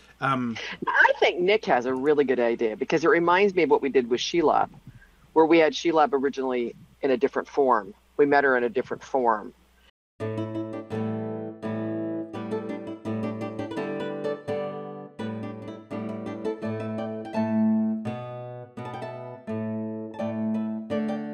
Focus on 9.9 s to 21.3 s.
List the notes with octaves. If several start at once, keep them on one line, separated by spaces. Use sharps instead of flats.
A2 A3 D4
E4
E4
D4 G4
A2 E3 G3 B3 E4 A4
A2 E3 G3 B3
A2 G3 B3 G4 B4
E4 A4
D4 G4
E4
A2 G3 B3 E4
D4 G4
D4 G4
D4 G4
B4
D3 G3 B3 E4 A4
G4 B4
A4 D5
D3 G3 B3 A4 D5
A2 G3 B3 G4 B4
D4 G4
D4
E4
A2 G3 B3 D4
E4
D4 G4
E4 A4
A2 A3 A4 D5
B4 E5
D5 G5
G5
A2 A3 E5 A5
B2 B3
B2 B3
A5
G5
E5 A5
A2 A3
A5
A2 A3 D5 G5
B4 E5
D3 A3 A4 D5
D5 G5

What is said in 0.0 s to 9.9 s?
Um, I think Nick has a really good idea because it reminds me of what we did with Shelob, where we had Shelob originally in a different form. We met her in a different form.